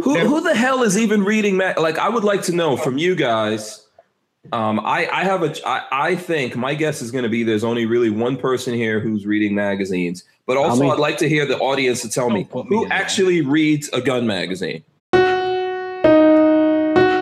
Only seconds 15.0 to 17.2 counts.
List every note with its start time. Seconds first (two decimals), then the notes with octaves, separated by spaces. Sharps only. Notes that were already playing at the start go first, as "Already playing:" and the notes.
15.13 F#4
16.04 D#4
16.96 F#4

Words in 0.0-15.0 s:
Who, who the hell is even reading mag? Like, I would like to know from you guys. Um, I, I have a, I, I think my guess is going to be there's only really one person here who's reading magazines, but also me. I'd like to hear the audience to tell me Don't me who in that. actually reads a gun magazine.